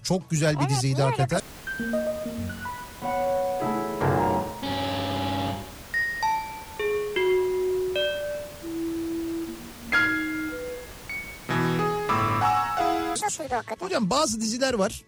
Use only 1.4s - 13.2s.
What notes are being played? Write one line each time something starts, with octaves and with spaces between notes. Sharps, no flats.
G6
A#3
D#5
D#5
A#3
F#2
F#6
B5
B3 C#5 F#5
A3 E4 G#4
F#1 B1 A#2 A#3 A5
A#5
G2 C#4
A#6
A5
G#4
F#4
D5
E4
A#3
D#4 F6 G#6 C7
B4
C#7
B2 E3 B3
G#4
G1 A2 B5 D6 E6
F#5 G#5 A#5 C#6 E6
E4 G#4 F5 F#5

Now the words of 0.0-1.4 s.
Çok güzel bir Evet, diziydi hakikaten.